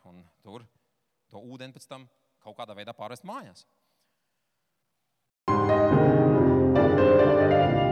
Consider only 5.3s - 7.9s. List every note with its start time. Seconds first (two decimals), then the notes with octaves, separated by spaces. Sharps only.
5.48 G#2 G3 C6
5.69 D#5
5.90 D2 C3 D#3 G#3
6.34 F2 C3 G3
6.75 G2 D#3 G#3 D5
6.98 C5
7.18 G2 D3 G3 D5
7.29 D5
7.40 D#5
7.51 F5
7.62 C2 A#2 G3